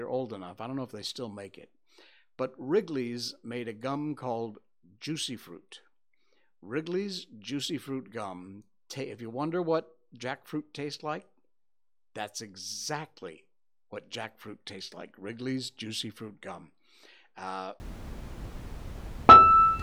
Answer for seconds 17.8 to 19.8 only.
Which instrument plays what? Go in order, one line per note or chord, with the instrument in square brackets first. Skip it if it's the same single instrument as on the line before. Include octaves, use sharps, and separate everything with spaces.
[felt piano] E6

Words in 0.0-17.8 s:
you're old enough, I don't know if they still make it, but Wrigley's made a gum called Juicy Fruit. Wrigley's Juicy Fruit gum, if you wonder what jackfruit tastes like, that's exactly what jackfruit tastes like. Wrigley's Juicy Fruit gum. Uh,